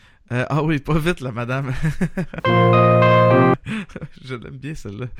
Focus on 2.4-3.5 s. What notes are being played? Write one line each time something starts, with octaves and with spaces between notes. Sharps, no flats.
A#2 F3 A#3 C5 C6
D#5 D#6
C5 C6
C3 F3 C4 G4 G5